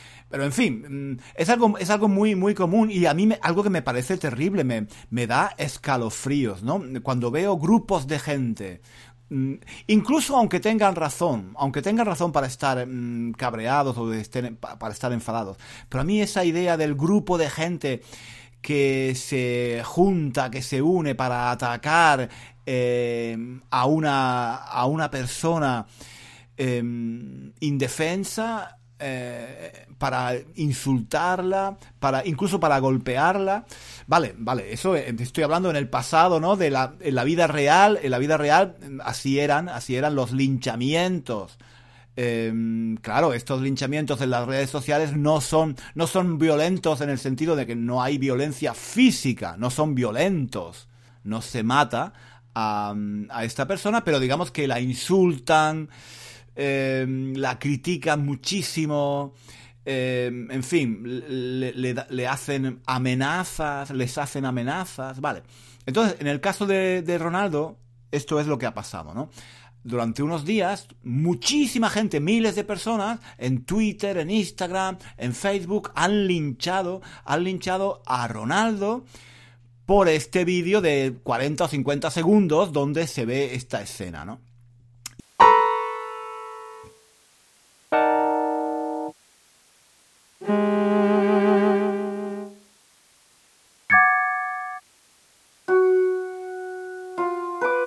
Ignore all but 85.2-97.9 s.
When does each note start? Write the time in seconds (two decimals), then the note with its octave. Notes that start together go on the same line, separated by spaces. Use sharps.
85.40 A4 B4 A#5 B5 C#6
87.92 D#4 A#4 D5 F#5 A5
90.44 G#3 G4
93.90 F#5 D6 G#6 A6 C#7
95.68 F#4
97.18 F4
97.61 B4 D6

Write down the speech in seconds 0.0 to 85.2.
Pero en fin, mm, es algo, es algo muy, muy común y a mí me, algo que me parece terrible, me, me da escalofríos, ¿no? Cuando veo grupos de gente, incluso aunque tengan razón, aunque tengan razón para estar mm, cabreados o para estar enfadados, pero a mí esa idea del grupo de gente que se junta, que se une para atacar eh, a, una, a una persona em, indefensa, eh, para insultarla, para incluso para golpearla. Vale, vale, eso eh, estoy hablando en el pasado, ¿no? De la, en la vida real, en la vida real así eran, así eran los linchamientos. Em, claro, estos linchamientos en las redes sociales no son, no son violentos en el sentido de que no hay violencia física, no son violentos, no se mata, a, esta persona, pero digamos que la insultan, em, la critican muchísimo, em, en fin, le, hacen amenazas, les hacen amenazas, vale. Entonces, en el caso de, de Ronaldo, esto es lo que ha pasado, ¿no? durante unos días, muchísima gente, miles de personas, en Twitter, en Instagram, en Facebook, han linchado, han linchado a Ronaldo por este vídeo de 40 o 50 segundos donde se ve esta escena, ¿no?